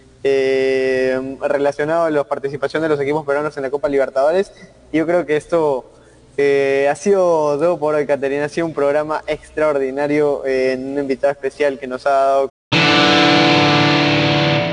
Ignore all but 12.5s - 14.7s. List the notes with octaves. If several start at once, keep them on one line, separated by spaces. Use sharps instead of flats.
D3 E3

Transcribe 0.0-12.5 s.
eh, relacionados a la participación de los equipos peruanos en la Copa Libertadores. Y yo creo que esto eh, ha sido todo por hoy, Caterina. Ha sido un programa extraordinario, eh, en un invitado especial que nos ha dado a